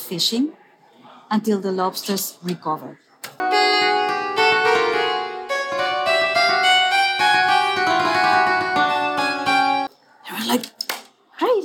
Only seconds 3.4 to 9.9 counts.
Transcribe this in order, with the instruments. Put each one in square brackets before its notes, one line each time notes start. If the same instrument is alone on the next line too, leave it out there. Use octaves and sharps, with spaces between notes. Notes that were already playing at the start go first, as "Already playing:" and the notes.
Already playing: [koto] B3 D#4 F#4
[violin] G#4
[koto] F#4
G4
[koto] F#4 [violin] A4
[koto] F#4
[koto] G4 [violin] A#4
[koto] F4
[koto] F#4 [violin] G#4
[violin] C#5
[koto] F4
[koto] F#4 [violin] D5
[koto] G4 [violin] E5
[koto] G4
[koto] G4 [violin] F5
[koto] F#4
[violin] F#5
G5
[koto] F#4 [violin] G#5
[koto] F#4
[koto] G4 [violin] G5
[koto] F#4
E4 F4
F4
[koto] E4 [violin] G#5
[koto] F#4
G4
F#4
F#4
F#4
D4
[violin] A5
[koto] C#4 [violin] G#5
[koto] C#4 [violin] G5